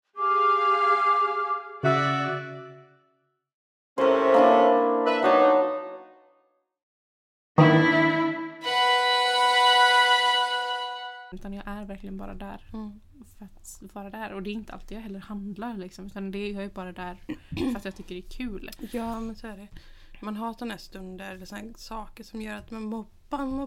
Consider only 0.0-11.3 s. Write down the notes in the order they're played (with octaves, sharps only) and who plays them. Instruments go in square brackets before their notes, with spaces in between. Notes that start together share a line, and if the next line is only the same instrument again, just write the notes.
[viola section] G4 G#4 F5 [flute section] G#5 D6
[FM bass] C#3 [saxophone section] F#4 E5 [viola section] D5
[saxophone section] A2 C3 C#4 [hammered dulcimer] A#4 C5
[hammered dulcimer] A#3 D4 E4
[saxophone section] B4 E5
[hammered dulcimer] F#3 C#5 A5 [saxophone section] B3 D4 D#4
[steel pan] D#3 [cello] D4 E4
[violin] B4 B5 [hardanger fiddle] F#5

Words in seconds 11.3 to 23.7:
utan jag är verkligen bara där Mm. för att vara där. Och det är inte alltid jag heller handlar liksom utan det, jag är bara där för att jag tycker det är kul. Ja, men så är det. Man har sådana stunder eller såna saker som gör att man mår, man mår